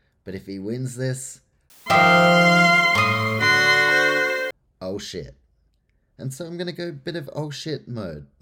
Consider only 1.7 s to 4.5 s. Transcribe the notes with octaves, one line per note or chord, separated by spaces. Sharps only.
D#3 F3 D#4 G4 E5 F5 C6
A2 C#6 D#6
D3 F#4 C6
C5